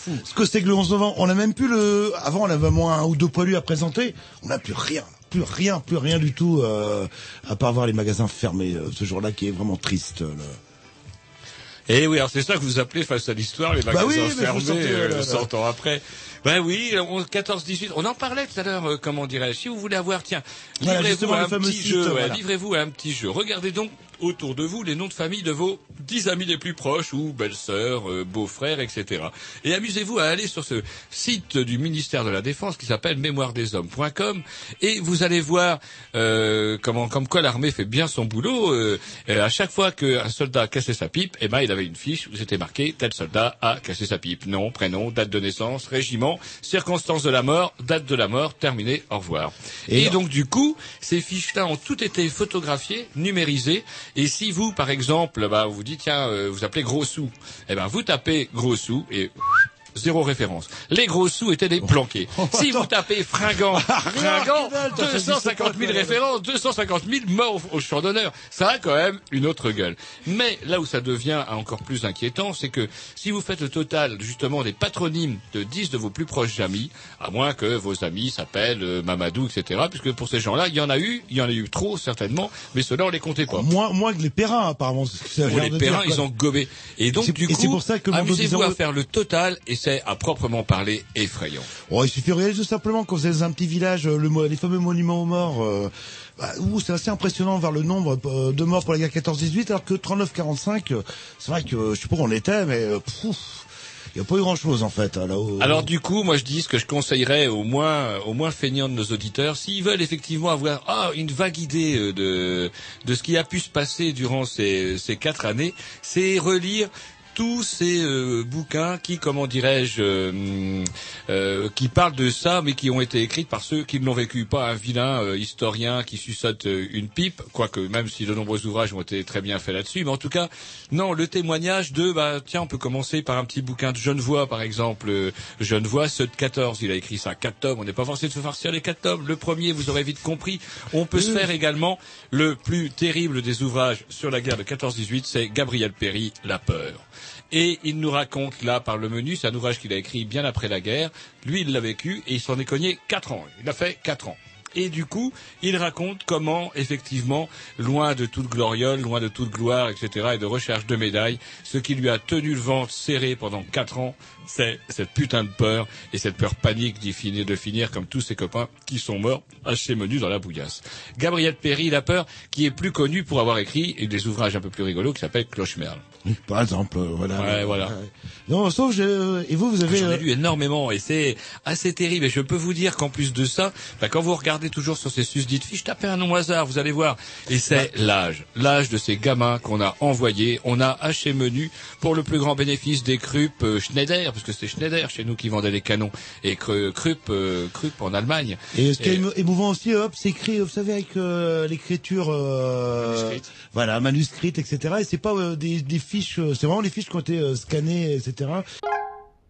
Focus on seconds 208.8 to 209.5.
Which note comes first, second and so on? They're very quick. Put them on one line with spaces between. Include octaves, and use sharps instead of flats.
G#4 F5 C6 G#5 G5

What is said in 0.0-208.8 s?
ce que c'est que le 11 novembre? On a même plus le. Avant, on avait moins un ou deux poilus à présenter. On n'a plus rien, plus rien, plus rien du tout, euh, à part voir les magasins fermés euh, ce jour-là, qui est vraiment triste. euh, le- Eh oui, alors c'est ça que vous appelez face à l'histoire, les Bah magasins oui, fermés, sortez, euh, là, là. 100 ans après. Ben oui, 11, 14, 18, on en parlait tout à l'heure, euh, comment dirais-je, si vous voulez avoir, tiens, Voilà, livrez-vous à un petit site, jeu, ouais, livrez-vous à un petit jeu. Regardez donc autour de vous les noms de famille de vos dix amis les plus proches, ou belles-sœurs, euh, beaux-frères, etc. Et amusez-vous à aller sur ce site du ministère de la Défense qui s'appelle mémoiredeshommes.com et vous allez voir euh, comment, comme quoi l'armée fait bien son boulot. euh, euh, à chaque fois qu'un soldat cassait sa pipe, eh ben il avait une fiche où c'était marqué tel soldat a cassé sa pipe, nom, prénom, date de naissance, régiment, circonstances de la mort, date de la mort, terminé, au revoir. Et donc du coup, ces fiches-là ont toutes été photographiées, numérisées. Et si vous, par exemple, bah, vous dites tiens, euh, vous appelez gros sous, eh ben vous tapez gros sous et Zéro référence. Les gros sous étaient des planqués. si vous tapez fringant, fringant, que dalle, t'as fait 250 000 17 références, 250 000 morts au, champ d'honneur. Ça a quand même une autre gueule. Mais là où ça devient encore plus inquiétant, c'est que si vous faites le total justement des patronymes de 10 de vos plus proches amis, à moins que vos amis s'appellent euh, Mamadou, etc., puisque pour ces gens-là, il y en a eu, il y en a eu trop certainement, mais ceux-là on les comptait pas. Moins, moins que les Perrins, apparemment. c'est ce que ça a Pour l'air les Perrins, ils ont gobé. Et donc, du coup, pour ça que Mando amusez-vous à faire le total et c'est à proprement parler effrayant. Oh, il suffit de simplement quand vous êtes dans un petit village, euh, le, les fameux monuments aux morts, euh, bah, c'est assez impressionnant voir le nombre euh, de morts pour la guerre 14-18, alors que 39-45, euh, c'est vrai que je sais pas où on était, mais il n'y a pas eu grand-chose en fait. hein, là-haut. Alors du coup, moi je dis ce que je conseillerais au moins, au moins feignants de nos auditeurs, s'ils veulent effectivement avoir ah, une vague idée de de ce qui a pu se passer durant ces ces quatre années, c'est relire tous ces euh, bouquins qui, comment dirais-je, euh, euh, qui parlent de ça, mais qui ont été écrits par ceux qui ne l'ont vécu, pas un vilain euh, historien qui suçote une pipe, quoique même si de nombreux ouvrages ont été très bien faits là-dessus, mais en tout cas, non, le témoignage de, bah tiens, on peut commencer par un petit bouquin de Genevois, par exemple, Genevois, ceux de 14, il a écrit ça, quatre tomes, on n'est pas forcé de se farcir les quatre tomes, le premier, vous aurez vite compris, on peut se faire également le plus terrible des ouvrages sur la guerre de 14-18, c'est Gabriel Péry, La peur. Et il nous raconte là par le menu, c'est un ouvrage qu'il a écrit bien après la guerre. Lui, il l'a vécu et il s'en est cogné quatre ans. Il a fait quatre ans. Et du coup, il raconte comment, effectivement, loin de toute gloriole, loin de toute gloire, etc., et de recherche de médailles, ce qui lui a tenu le ventre serré pendant quatre ans, c'est cette putain de peur et cette peur panique d'y finir, de finir comme tous ses copains qui sont morts à chez menu dans la bouillasse. Gabriel Péry, la peur, qui est plus connu pour avoir écrit des ouvrages un peu plus rigolos qui s'appellent Clochemerle. Par exemple, euh, voilà. Ouais, voilà. Non, sauf je, et vous, vous avez. J'en ai euh, lu énormément et c'est assez terrible. Et je peux vous dire qu'en plus de ça, bah, quand vous regardez toujours sur ces susdites fiches, tapez un nom au hasard, vous allez voir. Et c'est l'âge, l'âge de ces gamins qu'on a envoyés. On a haché menu pour le plus grand bénéfice des Krupp euh, Schneider, parce que c'est Schneider chez nous qui vendait les canons, et Kru- Krupp, euh, Krupp en Allemagne. Et ce qui est émouvant aussi, hop, c'est écrit, vous savez, avec euh, l'écriture, euh, voilà, manuscrite, etc. Et c'est pas euh, des, des fiches, euh, c'est vraiment les fiches qui ont été euh, scannées, etc.